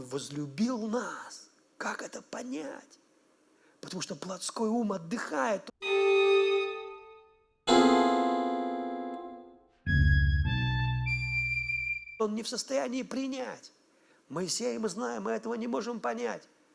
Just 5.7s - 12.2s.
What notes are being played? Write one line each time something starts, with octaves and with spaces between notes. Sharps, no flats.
G4 A4 D#6
B3 C4 E4 F4 G#4 A4
F1 C#2 G#6
B1 A5
D7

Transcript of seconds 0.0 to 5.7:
возлюбил нас. Как это понять? Потому что плотской ум отдыхает,